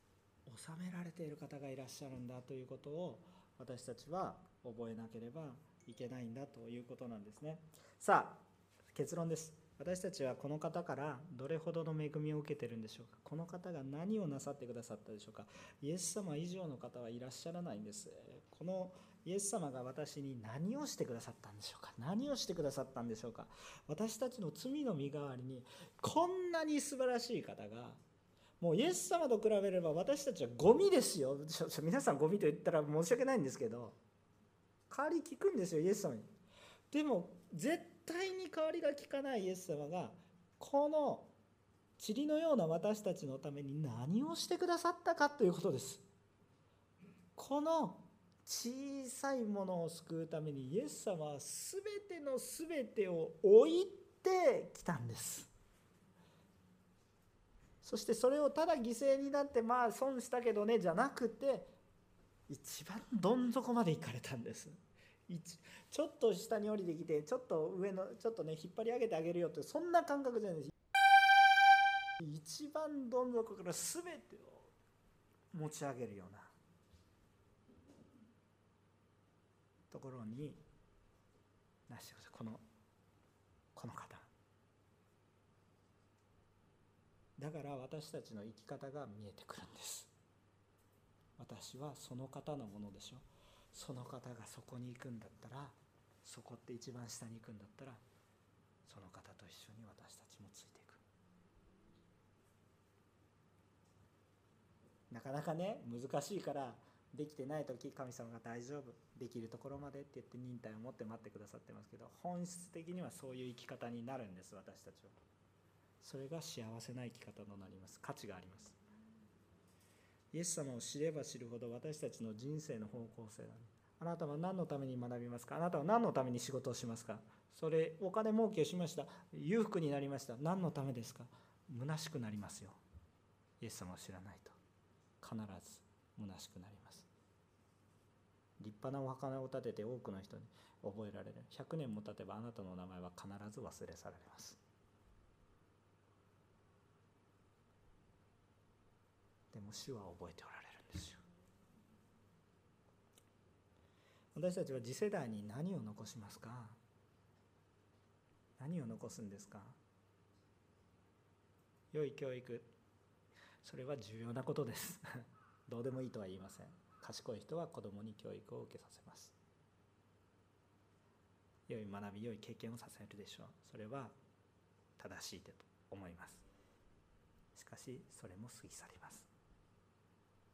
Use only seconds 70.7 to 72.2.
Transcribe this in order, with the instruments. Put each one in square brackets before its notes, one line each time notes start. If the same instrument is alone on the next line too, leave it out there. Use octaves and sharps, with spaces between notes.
[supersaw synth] G5